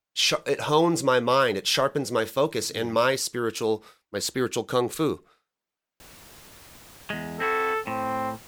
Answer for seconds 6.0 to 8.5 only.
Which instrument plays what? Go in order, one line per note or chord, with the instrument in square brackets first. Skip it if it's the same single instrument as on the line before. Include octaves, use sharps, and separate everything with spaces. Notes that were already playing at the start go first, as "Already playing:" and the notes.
[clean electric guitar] E2 G#3
[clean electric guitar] C4 E4 F#4 [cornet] A4
[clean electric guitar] A2 [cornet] C4